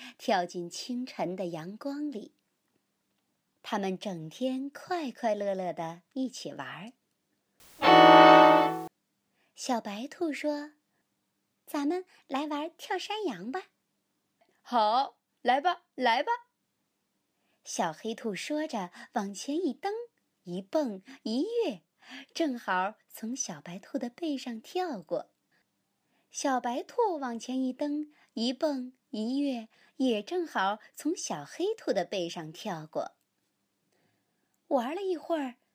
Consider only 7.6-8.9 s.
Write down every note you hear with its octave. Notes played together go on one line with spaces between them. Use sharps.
E3 D4 D#4 F#4 A4